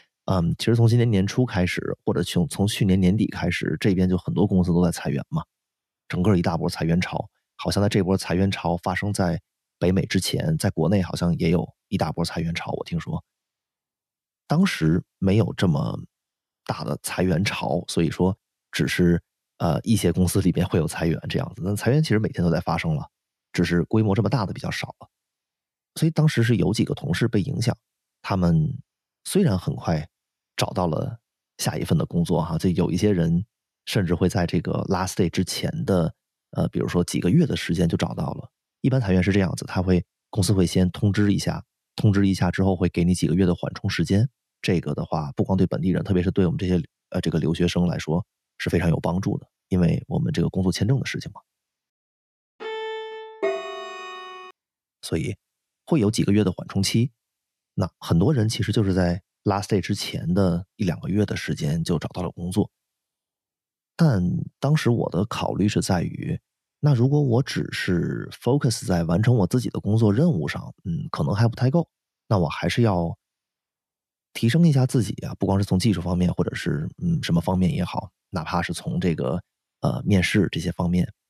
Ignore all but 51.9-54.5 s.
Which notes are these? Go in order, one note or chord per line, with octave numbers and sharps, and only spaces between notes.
A4
F#4 G4 E5 F5 D#6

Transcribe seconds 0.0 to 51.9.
嗯，其实从今年年初开始，或者从从去年年底开始，这边就很多公司都在裁员嘛，整个一大波裁员潮。好像在这波裁员潮发生在北美之前，在国内好像也有一大波裁员潮。我听说，当时没有这么大的裁员潮，所以说只是。呃，一些公司里面会有裁员这样子，那裁员其实每天都在发生了，只是规模这么大的比较少了。所以当时是有几个同事被影响，他们虽然很快找到了下一份的工作哈，就有一些人 甚至会在这个 last day 之前的 呃，比如说几个月的时间就找到了。一般裁员是这样子，他会公司会先通知一下，通知一下之后会给你几个月的缓冲时间。这个的话，不光对本地人，特别是对我们这些呃这个留学生来说。是非常有帮助的，因为我们这个工作签证的事情嘛，